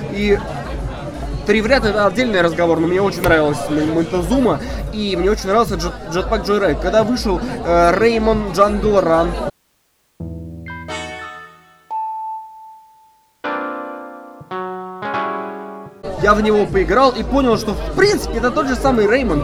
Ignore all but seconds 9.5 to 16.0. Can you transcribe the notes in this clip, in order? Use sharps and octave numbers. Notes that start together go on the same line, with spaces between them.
E2 G#2
B5 G6 C7
D#4 F#4 A4 D#5
D#6 E6 A6
A5
A#3 C4 D4 F4 B4
F#3
G#3 C#4
G3 C#4 E4 F#4 G#4